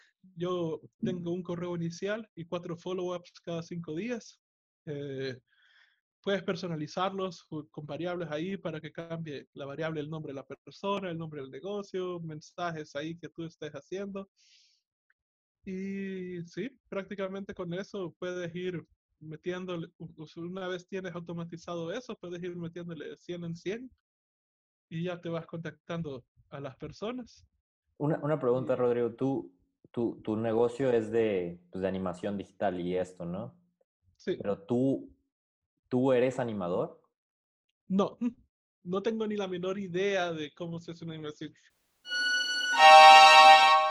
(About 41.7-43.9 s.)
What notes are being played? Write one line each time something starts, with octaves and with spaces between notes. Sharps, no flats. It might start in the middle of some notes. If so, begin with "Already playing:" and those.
F#6
D#5 G5 A#5 C#6 E6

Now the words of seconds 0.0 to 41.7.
Yo tengo un correo inicial y cuatro follow-ups cada cinco días. Eh, puedes personalizarlos con variables ahí para que cambie la variable el nombre de la persona, el nombre del negocio, mensajes ahí que tú estés haciendo. Y sí, prácticamente con eso puedes ir metiéndole, una vez tienes automatizado eso, puedes ir metiéndole 100 en 100 y ya te vas contactando a las personas. Una, una pregunta, Rodrigo. Tú, tu, tu negocio es de, pues, de animación digital y esto, ¿no? Sí. Pero tú, ¿tú eres animador? No, no tengo ni la menor idea de cómo se hace una animación.